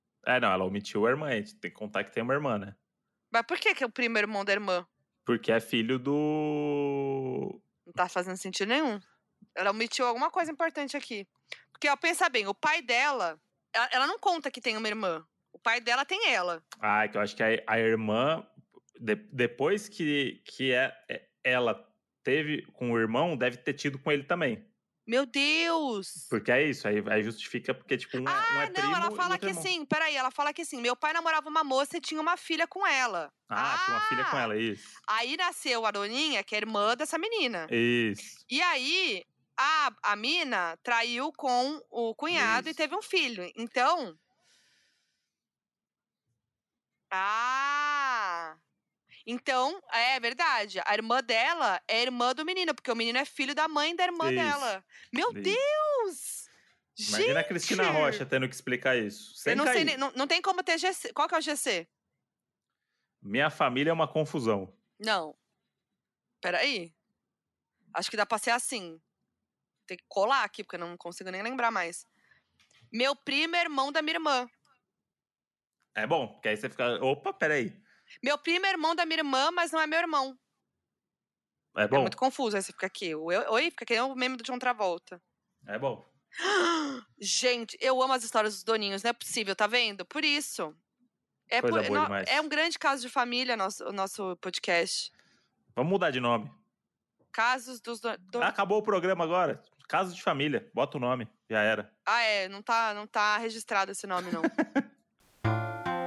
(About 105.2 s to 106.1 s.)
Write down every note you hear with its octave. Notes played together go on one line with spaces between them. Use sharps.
A2 D4 F4
F3 C4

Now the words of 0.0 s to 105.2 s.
É, não, ela omitiu a irmã. A gente tem que contar que tem uma irmã, né? Mas por que, que é o primo é irmão da irmã? Porque é filho do. Não tá fazendo sentido nenhum. Ela omitiu alguma coisa importante aqui. Porque, ó, pensa bem, o pai dela. Ela, ela não conta que tem uma irmã. O pai dela tem ela. Ah, que eu acho que a, a irmã, de- depois que, que é, é- ela teve com o irmão, deve ter tido com ele também. Meu Deus! Porque é isso, aí, aí justifica porque, tipo, um, é, um é Ah, primo não, ela e fala que irmão. sim. Peraí, ela fala que sim. Meu pai namorava uma moça e tinha uma filha com ela. Ah, tinha uma filha com ela, isso. Aí nasceu a Doninha, que é irmã dessa menina. Isso. E aí, a, a mina traiu com o cunhado e Isso. teve um filho. Então. Ah! Então, é verdade. A irmã dela é irmã do menino, porque o menino é filho da mãe da irmã Isso. dela. Meu Isso. Deus! Imagina a Cristina Gente! Rocha tendo que explicar isso. Sem Eu não, sei, cair. não, não tem como ter GC. Qual que é o GC? Minha família é uma confusão. Não. Peraí. Acho que dá pra ser assim. Tem que colar aqui, porque eu não consigo nem lembrar mais. Meu primo é irmão da minha irmã. É bom, porque aí você fica. Opa, peraí. Meu primo é irmão da minha irmã, mas não é meu irmão. É É bom. muito confuso. Aí você fica aqui. Oi, fica que nem o meme do John Travolta. É bom. Gente, eu amo as histórias dos doninhos, não é possível, tá vendo? Por isso. É, por- demais. é um grande caso de família nosso, o nosso podcast. Vamos mudar de nome. Casos dos. Do... do- Ah, acabou o programa agora. Caso de família. Bota o nome. Já era. Ah, é, não tá, não tá registrado esse nome, não.